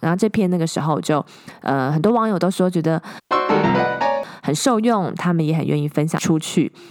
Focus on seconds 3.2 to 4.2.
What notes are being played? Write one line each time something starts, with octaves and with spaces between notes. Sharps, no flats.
F#4 C5 D5 C6 C#6 E6
D#3 G3 G#3 F#4 A4 A#4
C2 F3 A#5
B4 D5 D#5 F#5
C#5 D5 G#5 A#5